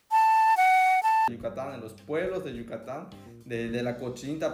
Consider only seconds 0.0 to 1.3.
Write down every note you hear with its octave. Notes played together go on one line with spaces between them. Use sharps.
A5
F#5
A5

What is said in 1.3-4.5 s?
Yucatán, en los pueblos de Yucatán, de, de la cochinita